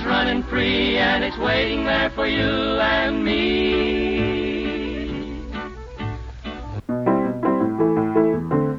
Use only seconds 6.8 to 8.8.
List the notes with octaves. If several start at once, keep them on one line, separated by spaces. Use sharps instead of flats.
B2
G3 C4 E4
B2
G3 C4 E4
A2
E3 A3 E4
A2
E3 A3 E4
E2
D3 A3 C4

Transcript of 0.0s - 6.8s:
running free and it's waiting there for you and me? The